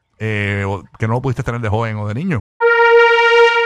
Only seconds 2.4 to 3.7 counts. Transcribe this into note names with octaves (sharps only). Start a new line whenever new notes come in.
A#4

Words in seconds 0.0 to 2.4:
eh, que no lo pudiste tener de joven o de niño?